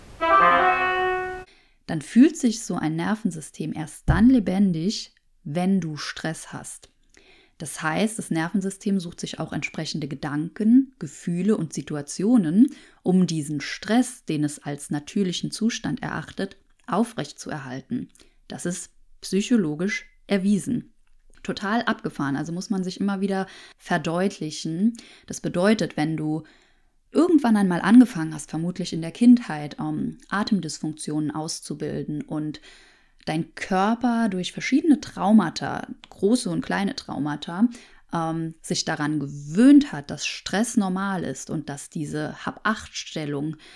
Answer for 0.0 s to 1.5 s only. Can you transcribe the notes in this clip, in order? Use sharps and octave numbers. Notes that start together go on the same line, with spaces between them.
E4
G4
F3
C4
F#4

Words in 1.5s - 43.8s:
dann fühlt sich so ein Nervensystem erst dann lebendig, wenn du Stress hast. Das heißt, das Nervensystem sucht sich auch entsprechende Gedanken, Gefühle und Situationen, um diesen Stress, den es als natürlichen Zustand erachtet, aufrechtzuerhalten. Das ist psychologisch erwiesen. Total abgefahren, also muss man sich immer wieder verdeutlichen. Das bedeutet, wenn du irgendwann einmal angefangen hast, vermutlich in der Kindheit, um Atemdysfunktionen auszubilden und dein Körper durch verschiedene Traumata, große und kleine Traumata, ähm, sich daran gewöhnt hat, dass Stress normal ist und dass diese Hab-Acht-Stellung,